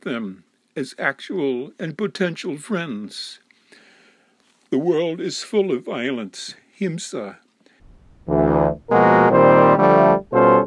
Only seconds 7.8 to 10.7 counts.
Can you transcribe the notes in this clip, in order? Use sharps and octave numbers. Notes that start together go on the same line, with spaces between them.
D2 E3
B2 F3 G#3 A#3 F#4 A#4
A#2 D#3 G3 C4 G4 C5
D3 F3 G3 A3
B2 G3 C#4 F4 A4 C5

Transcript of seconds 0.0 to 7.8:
them as actual and potential friends. The world is full of violence, himsa,